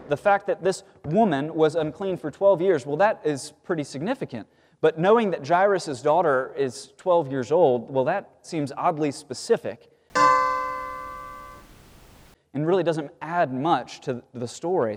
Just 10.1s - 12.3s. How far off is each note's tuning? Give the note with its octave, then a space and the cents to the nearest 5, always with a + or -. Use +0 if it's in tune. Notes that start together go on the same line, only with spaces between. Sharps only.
D4 -20 C5 -30 A5 +0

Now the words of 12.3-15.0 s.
and really doesn't add much to the story.